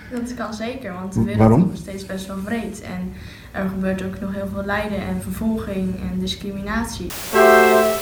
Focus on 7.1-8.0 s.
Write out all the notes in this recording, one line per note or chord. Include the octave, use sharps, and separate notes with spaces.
A3 F#4 G4 C5 E5